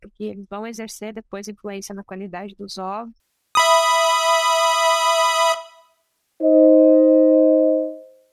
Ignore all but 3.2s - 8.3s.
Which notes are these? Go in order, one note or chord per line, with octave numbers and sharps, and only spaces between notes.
E5 B5 D#6
D#4 C5 D#5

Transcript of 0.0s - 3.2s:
porque eles vão exercer depois influência na qualidade dos ovos